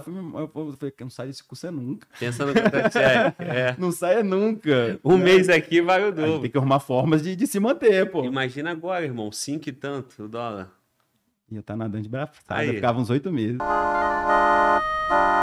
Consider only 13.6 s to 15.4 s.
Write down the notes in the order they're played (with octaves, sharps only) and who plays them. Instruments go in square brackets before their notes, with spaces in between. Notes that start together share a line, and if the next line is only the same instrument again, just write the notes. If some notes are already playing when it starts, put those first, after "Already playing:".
Already playing: [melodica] G#3 D4 F4
G#4
F5
D#5
D5
D#5
G3 D4 F4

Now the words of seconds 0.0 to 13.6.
falei, eu falei não sai desse curso é nunca. Pensa no contra-cheque. É. Não saia nunca. Um mês aqui vai o dobro. tem que arrumar formas de, de se manter, pô. Imagina agora, irmão, cinco e tanto o dólar. Ia estar nadando de braçada, Aí. ficava uns oito meses.